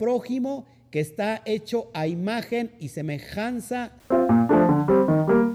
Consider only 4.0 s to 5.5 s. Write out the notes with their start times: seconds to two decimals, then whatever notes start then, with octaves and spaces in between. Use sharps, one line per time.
4.10 C4 F4
4.29 A#2
4.49 F3 A3 D4
4.69 D3
4.88 G3 C4
5.08 D#3
5.27 G3 A#3